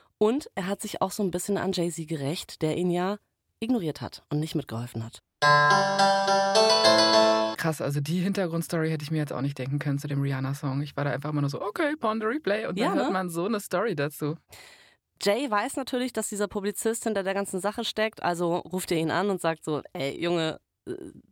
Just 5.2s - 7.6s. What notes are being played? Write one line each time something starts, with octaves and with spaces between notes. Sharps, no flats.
D3
G3
G3 G4
G3
A3 A4
B4
A2 C5
B4
A3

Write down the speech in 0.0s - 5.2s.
und er hat sich auch so ein bisschen an Jay-Z gerecht, der ihn ja ignoriert hat und nicht mitgeholfen hat.